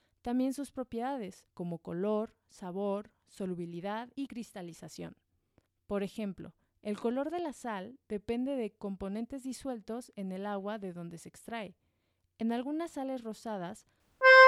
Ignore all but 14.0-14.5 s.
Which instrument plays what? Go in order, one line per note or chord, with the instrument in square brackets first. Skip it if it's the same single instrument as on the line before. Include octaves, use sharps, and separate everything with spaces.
[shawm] C5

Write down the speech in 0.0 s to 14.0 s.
También sus propiedades, como color, sabor, solubilidad y cristalización. Por ejemplo, el color de la sal depende de componentes disueltos en el agua de donde se extrae. En algunas sales rosadas,